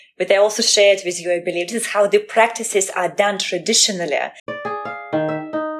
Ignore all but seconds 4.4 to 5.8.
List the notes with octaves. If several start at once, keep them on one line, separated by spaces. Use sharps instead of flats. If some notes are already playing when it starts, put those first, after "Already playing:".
D5
G#4
F5
D#3
E5
D#4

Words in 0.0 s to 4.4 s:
but I also shared with you, I believe this is how the practices are done traditionally.